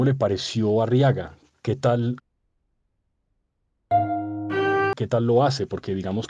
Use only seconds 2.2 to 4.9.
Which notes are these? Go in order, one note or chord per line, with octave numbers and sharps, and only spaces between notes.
G#2 F5
G4 G5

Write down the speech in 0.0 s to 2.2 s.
le pareció Arriaga? ¿Qué tal,